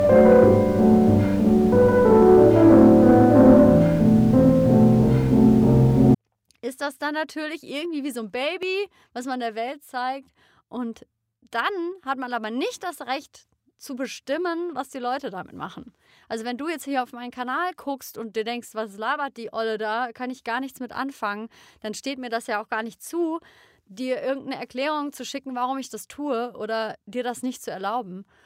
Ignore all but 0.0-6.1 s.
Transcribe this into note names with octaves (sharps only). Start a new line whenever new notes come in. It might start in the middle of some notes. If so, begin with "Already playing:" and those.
Already playing: G2 D5
F#3 A3 C5
B4
G2 G4
F#3 A3
G2
F#3 A3
G2 B4
B4
F#3 A3 A4
F#4
A2 D4
E4
D4
F#3 A3 C4
A2 B3
D4
F#3 A3 C4
C4
D4
E2
B2 A3
E2 C4
B2 A3
C2
C3 F#3 A3
C2
C3 F#3 A3